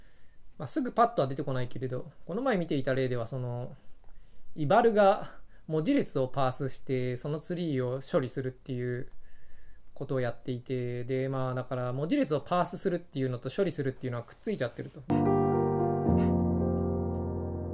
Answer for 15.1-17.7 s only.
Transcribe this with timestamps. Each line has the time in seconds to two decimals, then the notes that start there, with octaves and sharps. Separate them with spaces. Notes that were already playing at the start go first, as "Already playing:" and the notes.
Already playing: G1 G2 D3 A#3 F4
15.25 G4
15.52 F4 A#4
15.79 F4
16.05 F1 F2 F3 A#3 G4
16.59 G4 C5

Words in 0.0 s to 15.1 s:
まあ、すぐパッとは出てこないけれどこの前見ていた例ではそのイバルが文字列をパースしてそのツリーを処理するっていうことをやっていてでまあだから文字列をパースするっていうのと処理するっていうのはくっついちゃってると。